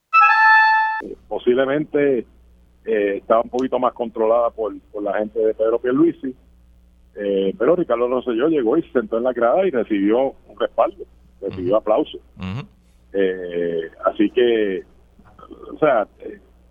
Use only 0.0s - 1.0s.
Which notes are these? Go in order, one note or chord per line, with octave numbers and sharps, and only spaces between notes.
E6
G#5
A5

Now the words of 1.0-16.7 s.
posiblemente eh, estaba un poquito más controlada por, la gente de Pedro Pierluisi, eh, pero Ricardo Rosselló llegó y se sentó en la grada y recibió un respaldo, recibió aplausos. Eh, así que, o sea,